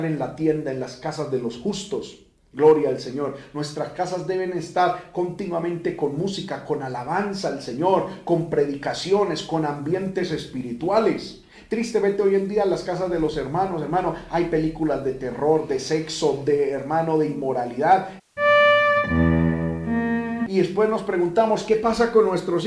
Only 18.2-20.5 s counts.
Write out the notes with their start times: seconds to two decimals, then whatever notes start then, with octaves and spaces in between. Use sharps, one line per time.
18.40 D5
19.09 E2
19.87 A#3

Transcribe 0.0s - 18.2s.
en la tienda, en las casas de los justos. Gloria al Señor. Nuestras casas deben estar continuamente con música, con alabanza al Señor, con predicaciones, con ambientes espirituales. Tristemente hoy en día en las casas de los hermanos, hermano, hay películas de terror, de sexo, de hermano, de inmoralidad.